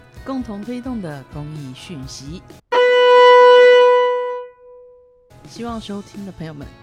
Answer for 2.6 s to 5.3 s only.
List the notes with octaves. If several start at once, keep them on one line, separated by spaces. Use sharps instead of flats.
B4 B5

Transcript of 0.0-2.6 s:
共同推动的公益讯息，